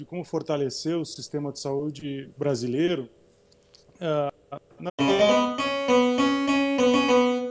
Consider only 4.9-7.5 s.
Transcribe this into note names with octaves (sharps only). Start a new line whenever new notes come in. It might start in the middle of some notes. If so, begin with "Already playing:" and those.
C#3
G3
G#3
B3
C#4
B3
C#4
C#4
B3
C#4
B3